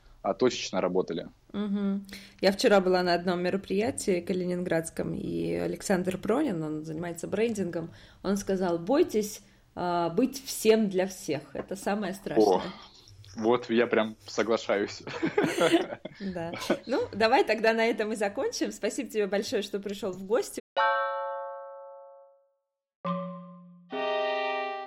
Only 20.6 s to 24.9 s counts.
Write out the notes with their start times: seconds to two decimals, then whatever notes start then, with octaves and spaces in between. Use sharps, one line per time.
20.77 C#5 F5 A5 C#6 E6 G6
23.05 F3 C6 D6
23.92 C4 G4 G#4 D#5 E5 A#5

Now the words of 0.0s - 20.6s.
а точечно работали. Угу. Я вчера была на одном мероприятии калининградском, и Александр Пронин, он занимается брендингом, он сказал, бойтесь э, быть всем для всех, это самое страшное. О, вот я прям соглашаюсь. Да. Ну, давай тогда на этом и закончим. Спасибо тебе большое, что пришел в гости.